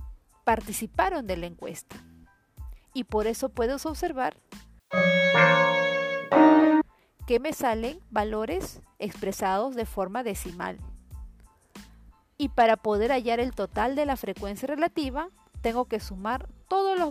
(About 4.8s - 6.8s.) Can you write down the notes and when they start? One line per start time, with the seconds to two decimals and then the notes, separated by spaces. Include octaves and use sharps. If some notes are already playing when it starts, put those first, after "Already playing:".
4.93 F3 F#3 C#5
5.34 E3 A#3 D4 C5
6.32 F#2 D4 D#4 C#5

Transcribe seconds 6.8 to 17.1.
que me salen valores expresados de forma decimal. Y para poder hallar el total de la frecuencia relativa, tengo que sumar todos los